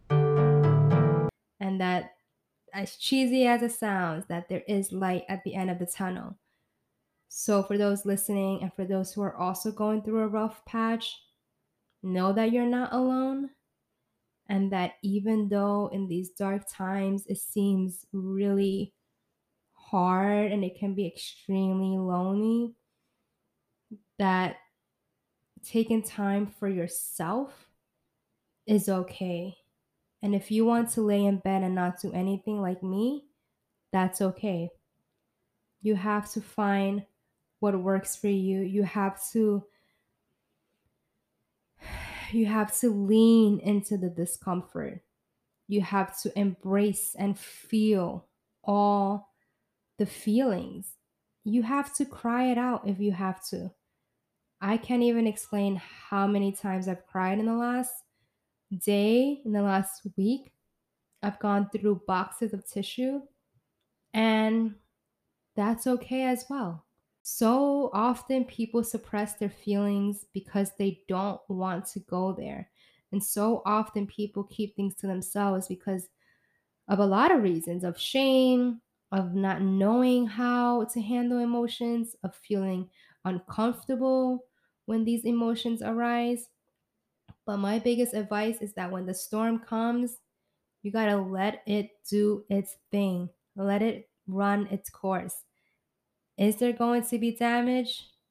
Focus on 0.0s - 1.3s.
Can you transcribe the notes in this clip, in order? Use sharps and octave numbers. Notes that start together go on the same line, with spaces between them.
D3 G4
G3 A#3
A2 E4
E3 G3 A#3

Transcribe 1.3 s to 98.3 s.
and that as cheesy as it sounds that there is light at the end of the tunnel. So for those listening and for those who are also going through a rough patch know that you're not alone and that even though in these dark times it seems really hard and it can be extremely lonely that taking time for yourself is okay. And if you want to lay in bed and not do anything like me, that's okay. You have to find what works for you. You have to you have to lean into the discomfort. You have to embrace and feel all the feelings. You have to cry it out if you have to. I can't even explain how many times I've cried in the last day, in the last week. I've gone through boxes of tissue, and that's okay as well. So often people suppress their feelings because they don't want to go there. And so often people keep things to themselves because of a lot of reasons of shame, of not knowing how to handle emotions, of feeling uncomfortable when these emotions arise. But my biggest advice is that when the storm comes, you got to let it do its thing, let it run its course. Is there going to be damage?